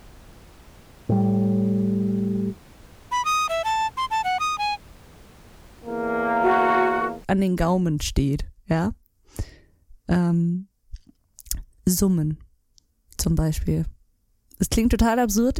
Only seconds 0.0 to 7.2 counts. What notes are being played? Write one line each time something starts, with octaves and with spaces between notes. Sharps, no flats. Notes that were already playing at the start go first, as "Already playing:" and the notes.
A2 G3
B5
D#6
E5
A5
C6
A5
F#5
D#6
G#5
E2 A#3
F#4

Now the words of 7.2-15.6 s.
an den Gaumen steht, ja. Ähm, Summen zum Beispiel. Es klingt total absurd.